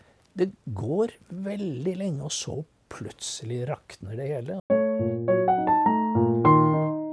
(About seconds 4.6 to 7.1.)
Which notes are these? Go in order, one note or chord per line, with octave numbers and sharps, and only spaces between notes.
A3 C#5
A#2
F#3 C#5
F#5
D#4
A5
A3 A#5
A#2
D#3 C6
D#4